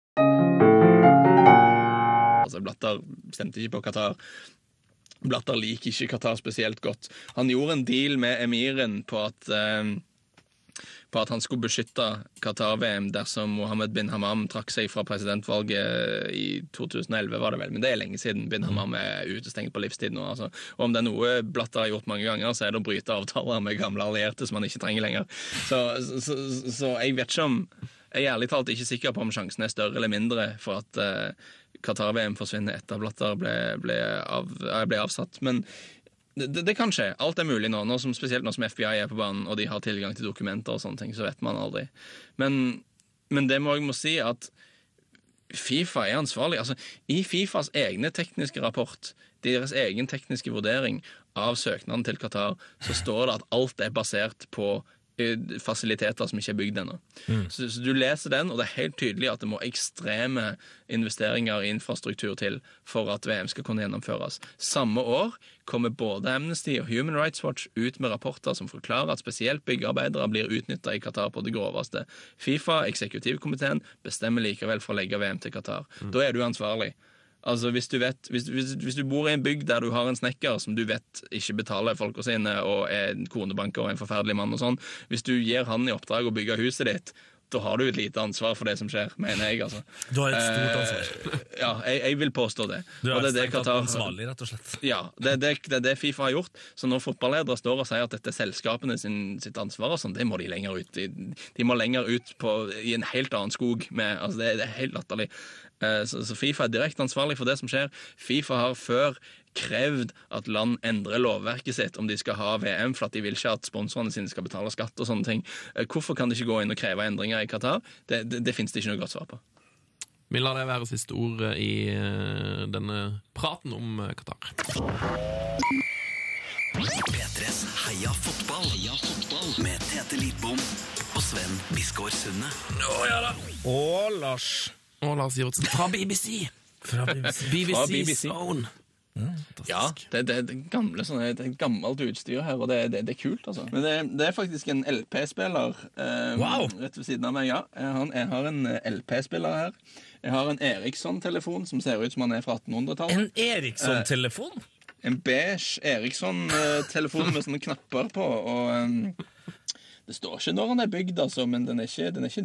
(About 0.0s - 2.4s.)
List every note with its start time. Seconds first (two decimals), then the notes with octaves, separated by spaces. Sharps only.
0.17 C#3 D#5
0.39 F3
0.60 A2
0.81 F3
1.02 C#3 F5
1.25 F#3
1.37 G5
1.46 A#2 F#5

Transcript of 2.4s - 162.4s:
Altså, Blatter stemte ikke på Qatar. Blatter liker ikke Qatar spesielt godt. Han gjorde en deal med emiren på at eh, på at han skulle beskytte Qatar-VM dersom Mohammed bin Hammam trakk seg fra presidentvalget i 2011, var det vel. Men det er lenge siden. Bin Hammam er utestengt på livstid nå. altså. Og om det er noe Blatter har gjort mange ganger, så er det å bryte avtaler med gamle allierte som han ikke trenger lenger. Så, så, så, jeg vet ikke om Jeg er ærlig talt ikke sikker på om sjansen er større eller mindre for at uh, Qatar-VM forsvinner etter at Blatter ble, ble, av, eh, ble avsatt. Men det, det, kan skje. Alt er mulig nå, nå som, spesielt nå som FBI er på banen og de har tilgang til dokumenter og sånne ting, så vet man aldri. Men, men det må jeg må si at Fifa er ansvarlig. Altså, I Fifas egne tekniske rapport, deres egen tekniske vurdering av søknaden til Qatar, så står det at alt er basert på fasiliteter som ikke er bygd ennå. Så, så du leser den, og det er helt tydelig at det må ekstreme investeringer i infrastruktur til for at VM skal kunne gjennomføres. Samme år kommer både Amnesty og Human Rights Watch ut med rapporter som forklarer at spesielt byggearbeidere blir utnytta i Qatar på det groveste. Fifa, eksekutivkomiteen, bestemmer likevel for å legge VM til Qatar. Da er du ansvarlig. Altså, hvis du, vet, hvis, hvis, hvis du bor i en bygd der du har en snekker som du vet ikke betaler folka sine, og er en konebanker og en forferdelig mann og sånn, hvis du gir han i oppdrag å bygge huset ditt, da har du et lite ansvar for det som skjer, mener jeg. altså. Du har et stort ansvar. Eh, ja, jeg, jeg vil påstå det. Du Og er det er det Qatar- ansvarlig, rett og slett. ja, det er det, det, det Fifa har gjort. Så når fotballedere står og sier at dette er selskapene sin, sitt ansvar, og sånn, det må de lenger ut. De, de må lenger ut på, i en helt annen skog. Med, altså det, det er helt latterlig. Eh, Så, så Fifa er direkte ansvarlig for det som skjer. Fifa har før krevd at land endrer lovverket sitt om de skal ha VM, for at de vil ikke at sponsorene sine skal betale skatt og sånne ting. Eh, Hvorfor kan de ikke gå inn og kreve endringer i Qatar? Det, det, det finnes det ikke noe godt svar på. Vi lar det være siste ord i eh, denne praten om eh, Qatar. P3s Heia fotball. Heia fotball. Med Tete Lidbom og Sven Biskår Sunde. Og Lars Og Lars Sivertsen fra BBC. fra BBC. BBC, Fra BBC. Zone. Ja, det, det, det, gamle, sånne, det er gammelt utstyr her, og det, det, det er kult. altså. Men det, det er faktisk en LP-spiller eh, Wow! rett ved siden av meg. ja. Jeg har, jeg har en eh, LP-spiller her. Jeg har en Eriksson-telefon som ser ut som han er fra 1800-tallet. En Eriksson-telefon? En beige Eriksson-telefon med sånne knapper på. og... em, det står ikke når den er bygd, altså, men den er ikke, den er ikke